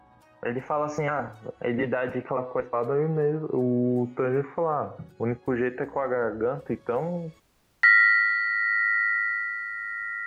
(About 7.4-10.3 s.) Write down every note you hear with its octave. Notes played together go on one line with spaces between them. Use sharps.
F6 A#6 B6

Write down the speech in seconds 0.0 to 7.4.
Ele fala assim, ah, ele dá a dica lá com a espada aí mesmo. O Tanjiro fala, ah, o único jeito é com a garganta, então.